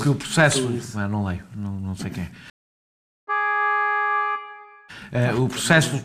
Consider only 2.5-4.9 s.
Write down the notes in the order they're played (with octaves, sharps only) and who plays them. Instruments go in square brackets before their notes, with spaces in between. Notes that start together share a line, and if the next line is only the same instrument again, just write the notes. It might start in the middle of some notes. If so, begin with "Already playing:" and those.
[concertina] G#4 [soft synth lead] D6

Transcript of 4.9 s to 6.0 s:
Eh, o processo...